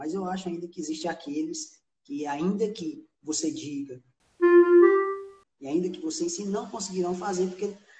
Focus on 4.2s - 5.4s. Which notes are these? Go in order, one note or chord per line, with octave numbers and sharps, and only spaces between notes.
F4
F4
G4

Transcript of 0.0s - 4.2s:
Mas eu acho ainda que existe aqueles que, ainda que você diga